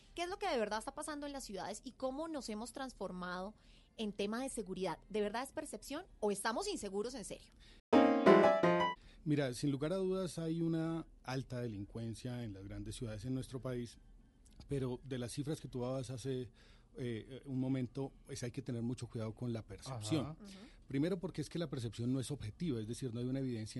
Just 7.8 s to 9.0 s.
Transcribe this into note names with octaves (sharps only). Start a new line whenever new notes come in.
A#3 C4 C#4 D#4
F3 G3 G#3 E4 F#4
D5 E5 G#5
F3 D#5
B5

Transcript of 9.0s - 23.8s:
Mira, sin lugar a dudas hay una alta delincuencia en las grandes ciudades en nuestro país, pero de las cifras que tú dabas hace eh, un momento, pues hay que tener mucho cuidado con la percepción. Ajá. Primero porque es que la percepción no es objetiva, es decir, no hay una evidencia